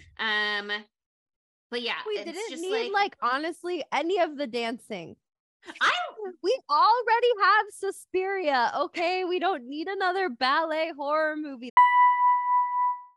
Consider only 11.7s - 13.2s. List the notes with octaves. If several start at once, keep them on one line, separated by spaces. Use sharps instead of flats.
B5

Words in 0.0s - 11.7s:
Um but yeah we it's didn't just need like, honestly any of the dancing. i We already have Suspiria. Okay, we don't need another ballet horror movie.